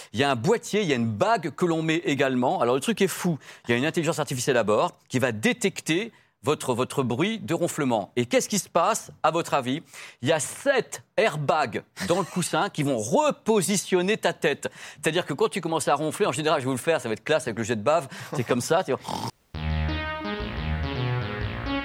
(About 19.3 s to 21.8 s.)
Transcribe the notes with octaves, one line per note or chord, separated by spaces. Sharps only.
D#2
D#2
D#4
G#3
A#1
D#2
C#3
B2
G#2
A#1
C#4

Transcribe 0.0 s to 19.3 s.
Il y a un boîtier, il y a une bague que l'on met également. Alors, le truc est fou. Il y a une intelligence artificielle à bord qui va détecter votre, votre bruit de ronflement. Et qu'est-ce qui se passe, à votre avis? Il y a sept airbags dans le coussin qui vont repositionner ta tête. C'est-à-dire que quand tu commences à ronfler, en général, je vais vous le faire, ça va être classe avec le jet de bave, c'est comme ça, tu vois,